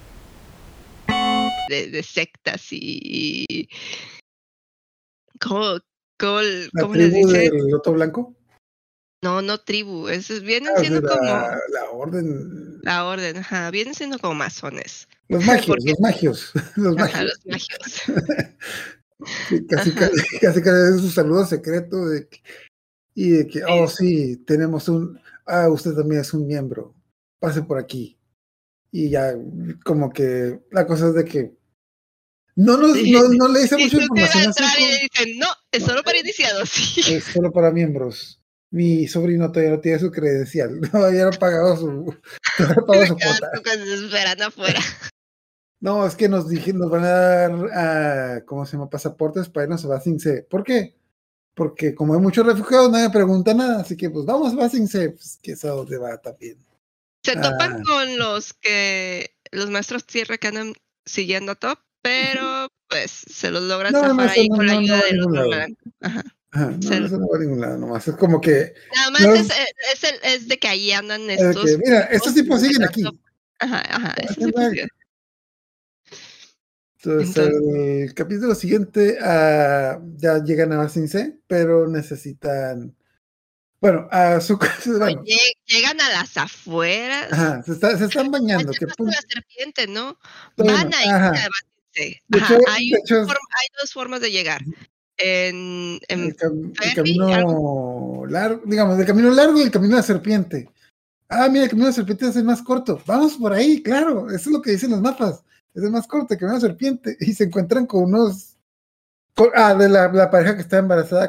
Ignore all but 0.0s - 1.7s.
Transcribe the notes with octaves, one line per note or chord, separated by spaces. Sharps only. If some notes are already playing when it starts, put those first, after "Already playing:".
A3 C4 F#5 C#6